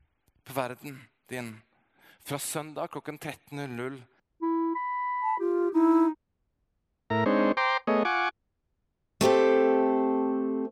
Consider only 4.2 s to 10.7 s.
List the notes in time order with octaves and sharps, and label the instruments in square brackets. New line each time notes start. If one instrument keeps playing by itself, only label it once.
[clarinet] E4
B5
[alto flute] A5
[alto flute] F4 [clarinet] G4
[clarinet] D#4 [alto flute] E4
[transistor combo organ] A2 E4 A#4 A#5
G#3 C4 D4 D#4 C5 C#5
C5 G5 A#5 C6 D6
A3 B3 G#4 C#5 D#5
F4 F#5 G#5 C#6 D6
[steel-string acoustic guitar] A3 C4 G4 A4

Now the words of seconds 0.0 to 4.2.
på verden din fra søndag klokken 13.00